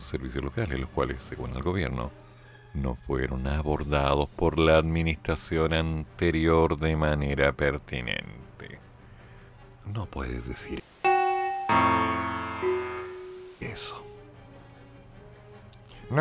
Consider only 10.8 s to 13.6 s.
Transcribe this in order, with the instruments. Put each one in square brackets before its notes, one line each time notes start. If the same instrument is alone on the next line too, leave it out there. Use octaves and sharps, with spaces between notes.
[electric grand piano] F#4 [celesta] G5 E7
[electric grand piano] F2 A2 [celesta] A#5 C#6
[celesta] F#4